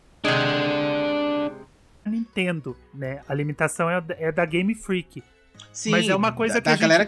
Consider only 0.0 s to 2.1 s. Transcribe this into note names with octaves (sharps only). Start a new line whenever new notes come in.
C3 G#3 D4 F#5